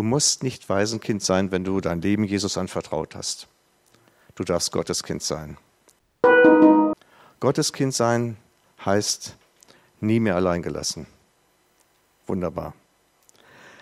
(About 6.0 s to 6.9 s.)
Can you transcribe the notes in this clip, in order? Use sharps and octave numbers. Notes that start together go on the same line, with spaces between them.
B4
D#4
D#4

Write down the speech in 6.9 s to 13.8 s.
Gottes Kind sein heißt nie mehr alleingelassen. Wunderbar.